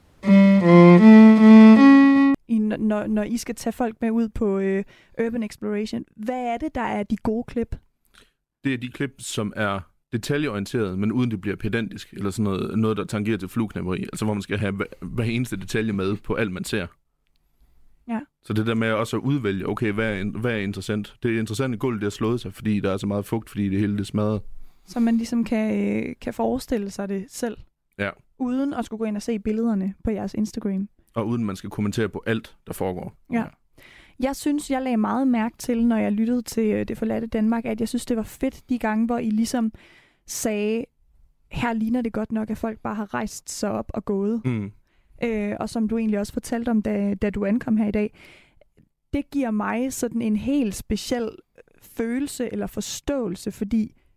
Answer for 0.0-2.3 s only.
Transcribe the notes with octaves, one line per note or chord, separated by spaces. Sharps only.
G3
F3
A3
A3
C#4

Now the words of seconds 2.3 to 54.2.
i, når, når I skal tage folk med ud på øh, Urban Exploration? Hvad er det, der er de gode klip? det er de klip, som er detaljeorienteret, men uden det bliver pedantisk, eller sådan noget, noget der tangerer til flueknæpperi. Altså hvor man skal have hver, hver eneste detalje med på alt, man ser. Ja. Så det der med også at udvælge, okay, hvad er, hvad er interessant? Det er interessant, at gulvet det har slået sig, fordi der er så meget fugt, fordi det hele det smadret. Så man ligesom kan, øh, kan forestille sig det selv, Ja. uden at skulle gå ind og se billederne på jeres Instagram. Og uden man skal kommentere på alt, der foregår. Ja. Jeg synes, jeg lagde meget mærke til, når jeg lyttede til øh, Det forladte Danmark, at jeg synes, det var fedt de gange, hvor I ligesom sagde, her ligner det godt nok, at folk bare har rejst sig op og gået. Mm. Øh, og som du egentlig også fortalte om, da, da du ankom her i dag. Det giver mig sådan en helt speciel følelse eller forståelse, fordi